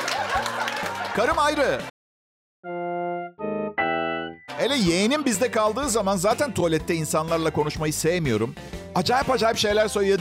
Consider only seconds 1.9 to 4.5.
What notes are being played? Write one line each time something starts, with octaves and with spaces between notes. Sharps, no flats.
F3 F5
D#2 G#3 A4 D#5
E2 E5 G5 F#6 B6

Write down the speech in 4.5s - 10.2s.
Hele yeğenim bizde kaldığı zaman zaten tuvalette insanlarla konuşmayı sevmiyorum. Acayip acayip şeyler söylüyor.